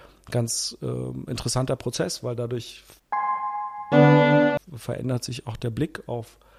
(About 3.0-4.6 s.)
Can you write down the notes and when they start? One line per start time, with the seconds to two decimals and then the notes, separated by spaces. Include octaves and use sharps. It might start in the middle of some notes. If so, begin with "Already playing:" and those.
3.12 G#5 C6
3.92 D3 B3 D4